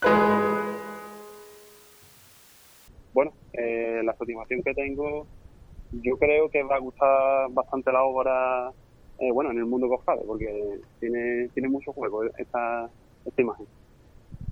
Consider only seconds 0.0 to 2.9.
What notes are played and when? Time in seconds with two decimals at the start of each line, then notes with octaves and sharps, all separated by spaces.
0.02 G#3 B4 F#6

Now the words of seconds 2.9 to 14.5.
bueno, eh, la satisfacción que tengo, yo creo que va a gustar bastante la obra, eh, bueno, en el mundo cofrade, porque tiene, tiene mucho juego esta, esta imagen.